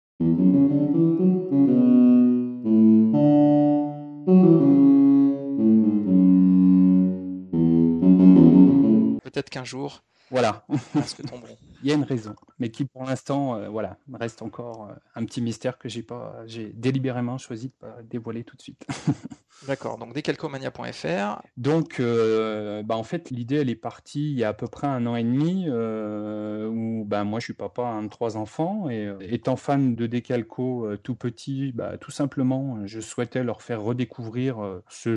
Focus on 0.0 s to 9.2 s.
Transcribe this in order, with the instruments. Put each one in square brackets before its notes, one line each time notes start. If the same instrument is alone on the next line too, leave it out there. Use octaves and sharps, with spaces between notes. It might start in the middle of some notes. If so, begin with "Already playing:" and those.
[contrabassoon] E2
F#2
C#3
D3
E3
F#3
C#3
B2
A2
D3
F#3
E3
C#3
A2
G#2
F#2
E2
F#2
F#2
E2
F#2
C#3
A2